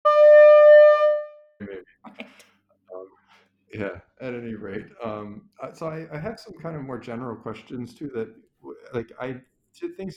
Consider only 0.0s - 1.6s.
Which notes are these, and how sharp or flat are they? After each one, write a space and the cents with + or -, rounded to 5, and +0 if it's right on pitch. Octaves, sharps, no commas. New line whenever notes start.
D5 +35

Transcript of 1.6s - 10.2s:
maybe. Right. Um, yeah, at any rate. Um, uh, so I, I had some kind of more general questions too that, like, I did things